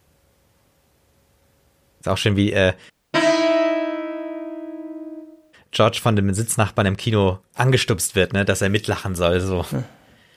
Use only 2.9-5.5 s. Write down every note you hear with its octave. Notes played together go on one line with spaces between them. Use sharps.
D#4 E4